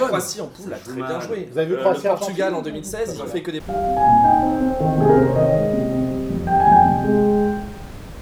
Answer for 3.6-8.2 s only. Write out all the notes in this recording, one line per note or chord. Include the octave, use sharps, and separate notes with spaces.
G3 F5
C4
G#5
A#2
D#4 G5
C4
C4
D#3
C3 G#4
A#4
C3 C5
C#5
D#3 D#5
G#3
C3
C4
G3
F2
G3 G5
G#5
F2
G5
C3
G#3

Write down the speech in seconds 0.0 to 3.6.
Croatie en poule a très bien joué. Vous avez vu Euh, Croatie le Portugal en Argentine 2016, ils ont fait que des